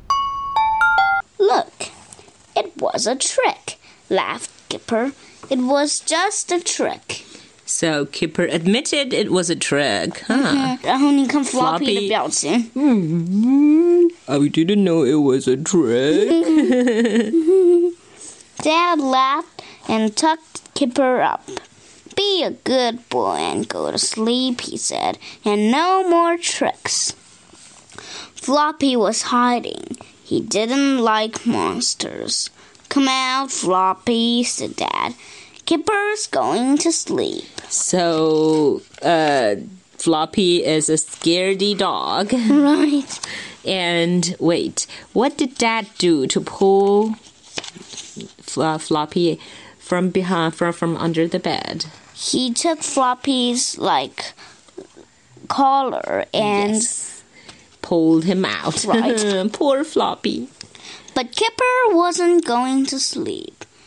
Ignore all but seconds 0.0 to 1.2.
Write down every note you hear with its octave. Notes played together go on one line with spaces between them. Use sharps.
C#6
A5
F6
G5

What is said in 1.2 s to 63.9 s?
Look, it was a trick, laughed Skipper. It was just a trick. So Keeper admitted it was a trick, huh? 然后你看 Floppy Floppy 的表情。I didn't know it was a trick. Dad laughed and tucked Kipper up. Be a good boy and go to sleep, he said, and no more tricks. Floppy was hiding. He didn't like monsters. Come out, Floppy, said Dad. Kipper's going to sleep. so, uh, Floppy is a scaredy dog. Right. And wait, what did Dad do to pull Fl- Floppy from behind, from from under the bed? He took Floppy's, like, collar and. Yes. pulled him out. Right. Poor Floppy. But Kipper wasn't going to sleep.